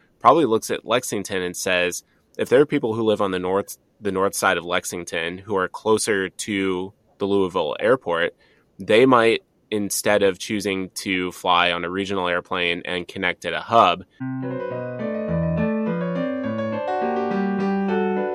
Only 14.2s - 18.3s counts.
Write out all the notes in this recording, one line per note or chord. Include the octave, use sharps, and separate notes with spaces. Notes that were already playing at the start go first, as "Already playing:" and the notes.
Already playing: C3
F#3 B4
C5
B4
B2 D#5
A3 D5
D#5
E2 D5
D#5
A3 D5
F3 B4
C#5
C4 D5
A2 C#5
C#5
D4 C5
F#4
A#3 G4
G4
G3 G4
G3 G4
F#4 A4
D4 B4